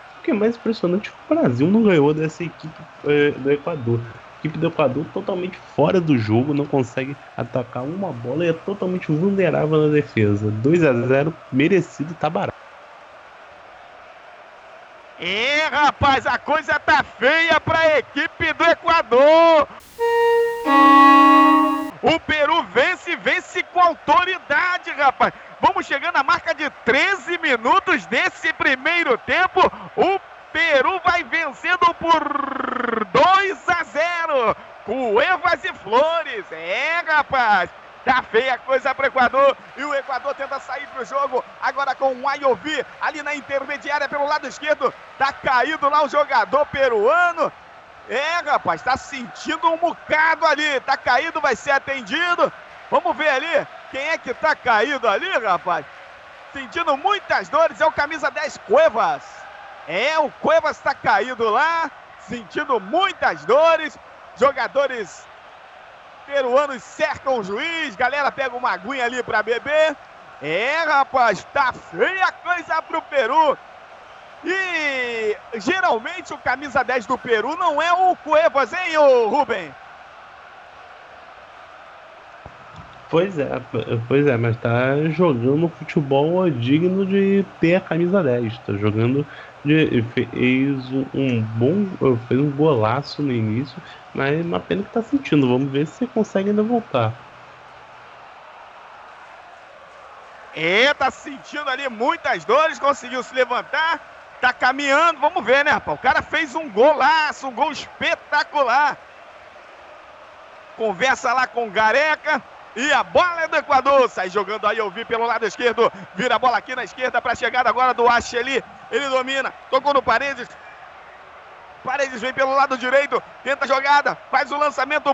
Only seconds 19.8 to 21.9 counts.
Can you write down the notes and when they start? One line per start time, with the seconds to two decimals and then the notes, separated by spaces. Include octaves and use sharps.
20.00 A#4
20.66 C#4 D#4